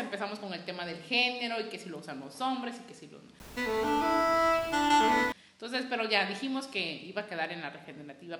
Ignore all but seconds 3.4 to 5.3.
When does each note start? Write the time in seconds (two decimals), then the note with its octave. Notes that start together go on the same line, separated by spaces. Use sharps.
3.57 B3
3.66 A3
3.84 D4
4.02 E4
4.73 D4
4.90 D4
5.01 A3
5.08 B3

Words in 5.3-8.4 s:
Entonces, pero ya dijimos que iba a quedar en la regenerativa.